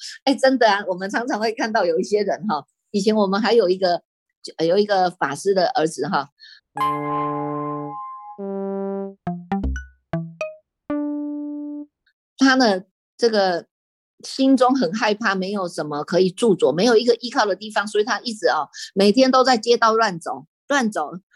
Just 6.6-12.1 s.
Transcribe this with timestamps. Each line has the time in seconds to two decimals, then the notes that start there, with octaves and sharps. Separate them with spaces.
6.77 D3 G#5 C6
8.40 G3
9.27 F3
9.52 G3
9.64 C2
9.76 F#6
10.13 E3
10.41 D#5
10.90 D4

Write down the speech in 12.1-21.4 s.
他呢这个心中很害怕，没有什么可以驻着，没有一个依靠的地方，所以他一直啊每天都在街道乱走乱走。